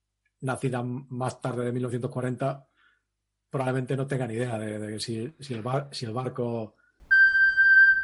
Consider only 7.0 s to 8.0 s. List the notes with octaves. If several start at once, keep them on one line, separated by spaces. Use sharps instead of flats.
G6